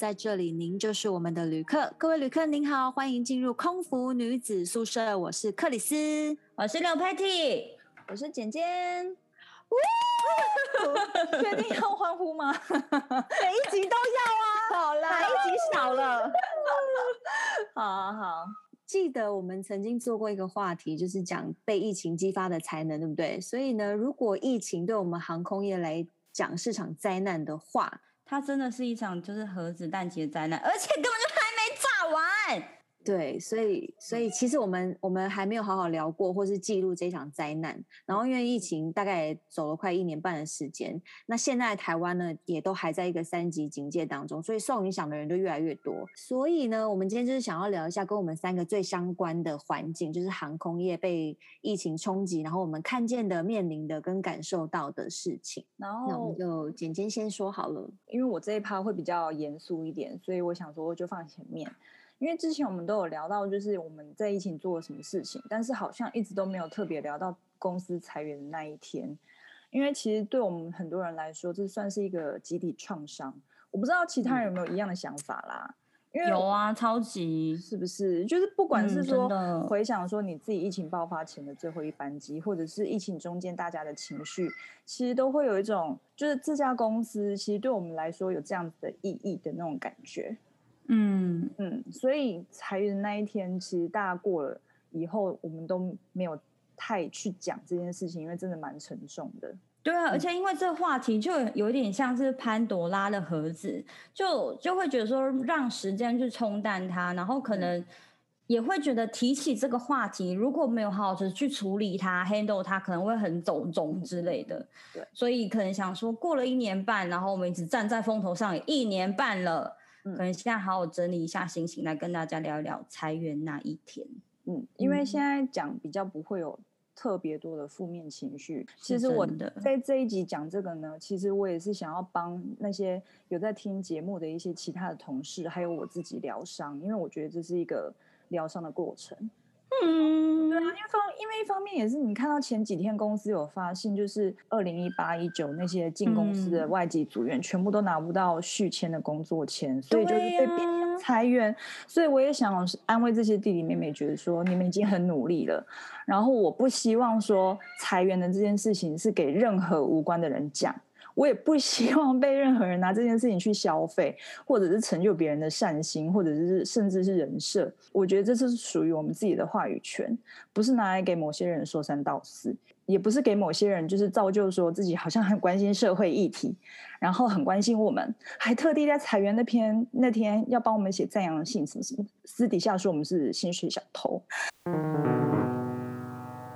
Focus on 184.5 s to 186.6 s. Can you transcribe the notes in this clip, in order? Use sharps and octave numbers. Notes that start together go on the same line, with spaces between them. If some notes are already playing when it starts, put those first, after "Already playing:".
F3
D#3
D#3
D3
B2
D3
G#2
B2